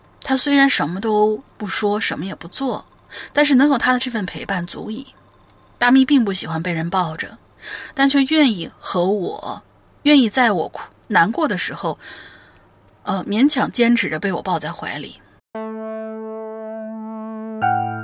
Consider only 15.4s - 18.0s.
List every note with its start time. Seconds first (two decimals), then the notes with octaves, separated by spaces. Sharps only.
15.55 A3
17.62 A2 F#5 G5 F6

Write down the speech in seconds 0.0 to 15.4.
他虽然什么都不说，什么也不做，但是能有他的这份陪伴足矣。大咪并不喜欢被人抱着。但却愿意和我，愿意在我哭难过的时候，呃，勉强坚持着被我抱在怀里，